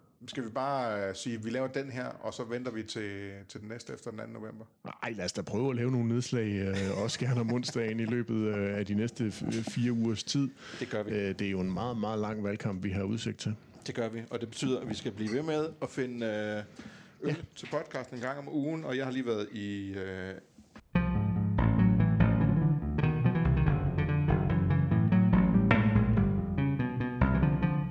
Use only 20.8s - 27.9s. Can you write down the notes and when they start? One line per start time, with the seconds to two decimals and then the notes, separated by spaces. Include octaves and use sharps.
20.95 C2 F3
21.15 G#2
21.36 G#2
21.58 A1
21.78 A2 F#3
21.99 A2 E3
22.20 A1 F3
22.40 D3 E3
22.49 F3
22.57 E3
22.62 D3
22.82 D2
22.98 D3
23.03 B2 D#3
23.24 B2 F3
23.35 E3
23.45 C2
23.57 D#3
23.66 F#1 D3
23.86 F2
23.98 D3
24.08 D3
24.28 F#1 D#3
24.49 F#2 E3
24.70 C#3 E3
24.91 A2 E3
25.12 A2 F#3
25.32 A1 F#3
25.54 A2 G3
25.74 A2 G#3
25.95 A#1 G#3
26.16 G1 G3
26.38 F2
26.58 C#3
26.79 B2
27.00 B2
27.21 C2
27.34 E3
27.42 D3 F3
27.62 D3 F3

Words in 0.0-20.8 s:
Skal vi bare uh, sige, at vi laver den her, og så venter vi til, til den næste efter den 2. november? Nej, lad os da prøve at lave nogle nedslag, uh, også gerne om onsdagen i løbet uh, af de næste fire ugers tid. Det gør vi. Uh, det er jo en meget, meget lang valgkamp, vi har udsigt til. Det gør vi, og det betyder, at vi skal blive ved med at finde øh, øl ja. til podcasten en gang om ugen, og jeg har lige været i... Øh,